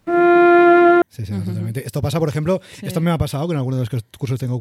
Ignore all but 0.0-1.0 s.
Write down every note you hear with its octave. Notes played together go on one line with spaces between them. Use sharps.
F4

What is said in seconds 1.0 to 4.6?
Sí, sí, totalmente. Esto pasa, por ejemplo, esto me ha pasado con algunos de los cursos que tengo